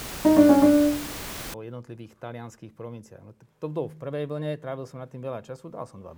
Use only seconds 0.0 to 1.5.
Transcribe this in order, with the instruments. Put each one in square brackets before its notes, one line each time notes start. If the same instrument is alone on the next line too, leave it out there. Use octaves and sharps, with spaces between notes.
[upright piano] D#4
D4
C#4
D4